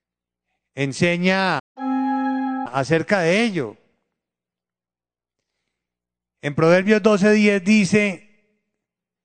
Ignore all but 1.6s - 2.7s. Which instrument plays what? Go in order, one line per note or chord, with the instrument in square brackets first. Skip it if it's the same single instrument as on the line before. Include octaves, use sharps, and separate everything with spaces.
[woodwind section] C4 [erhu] G#5